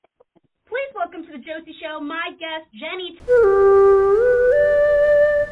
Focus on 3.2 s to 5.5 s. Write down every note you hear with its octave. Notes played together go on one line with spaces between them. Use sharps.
B4
A#4
G4
B4
D5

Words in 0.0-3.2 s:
Please welcome to the Josie Show my guest, Jenny